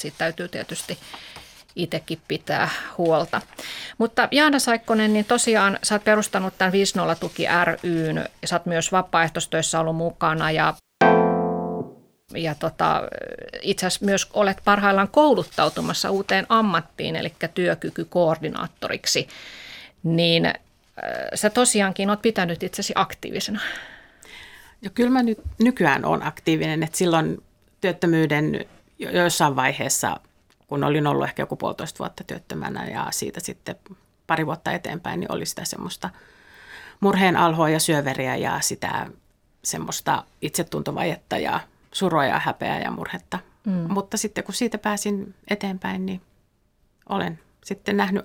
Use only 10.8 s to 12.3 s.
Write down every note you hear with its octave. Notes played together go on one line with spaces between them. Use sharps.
F2 F3 A3 B3 G5